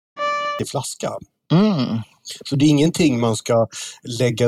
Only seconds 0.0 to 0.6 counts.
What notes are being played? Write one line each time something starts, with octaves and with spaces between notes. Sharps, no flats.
D5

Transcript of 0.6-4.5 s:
i flaska. Mm. Så det är ingenting man ska lägga